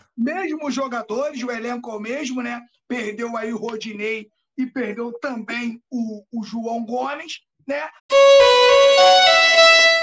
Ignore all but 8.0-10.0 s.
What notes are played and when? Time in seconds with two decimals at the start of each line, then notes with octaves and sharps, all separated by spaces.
8.11 C#5
8.40 B4
8.69 C#5
8.98 F#5
9.27 E5
9.56 E5